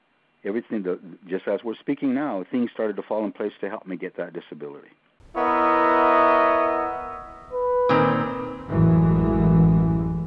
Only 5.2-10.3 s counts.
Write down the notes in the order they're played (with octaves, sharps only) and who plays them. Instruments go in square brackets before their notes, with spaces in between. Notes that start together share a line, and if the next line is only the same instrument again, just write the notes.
[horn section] B3 E4 A#4 C#5 D#5 E5
[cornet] B4
[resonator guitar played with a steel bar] A#2 D#3 C4
[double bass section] A1 F#2 E3 G#3